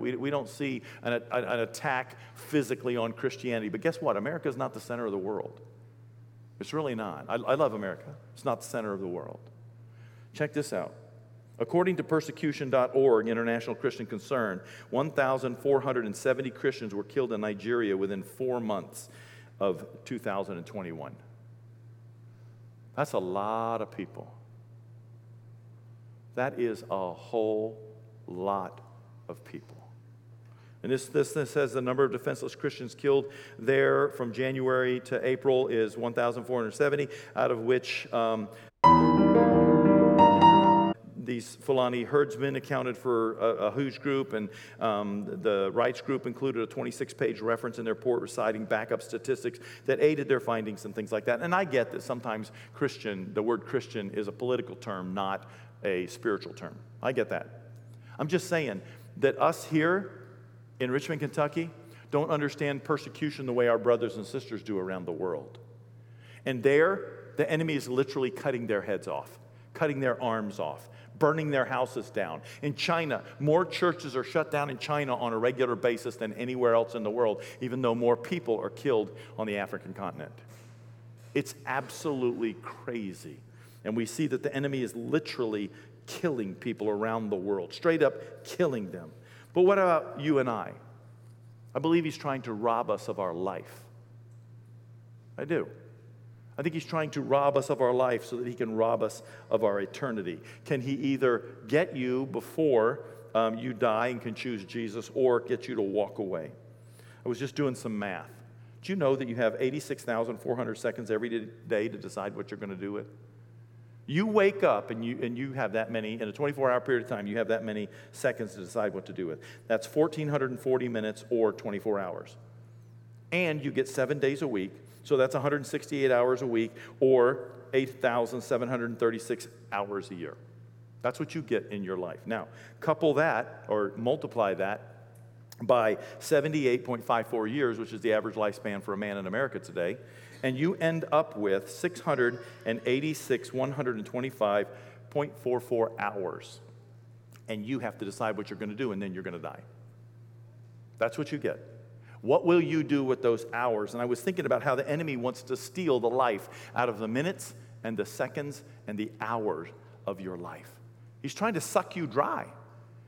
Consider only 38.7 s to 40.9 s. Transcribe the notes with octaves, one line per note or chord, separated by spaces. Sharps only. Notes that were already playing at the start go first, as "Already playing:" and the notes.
E2 B5
D#3
G3
A#3
E2
D#3
G3
A#3
G2 A#5
E3
A#5
G3
A#5